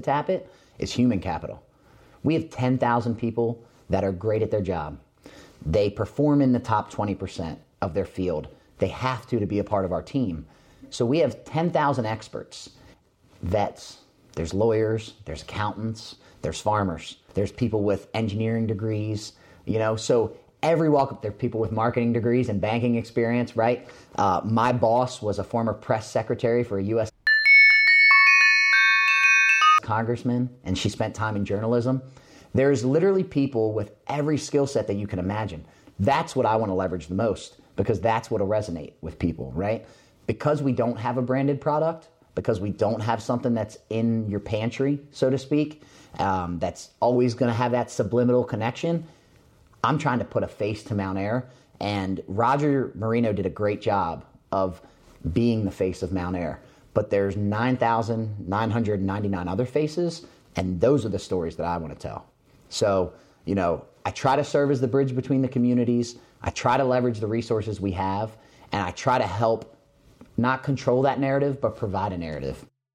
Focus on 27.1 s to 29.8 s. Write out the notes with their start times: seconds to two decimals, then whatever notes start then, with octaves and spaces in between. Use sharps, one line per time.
27.27 A6
27.46 C#7
27.70 A6
27.87 A#6
28.11 C#6
28.27 D#7
28.41 A6
28.73 G6
29.08 E7
29.23 D#7
29.49 E7
29.61 D#6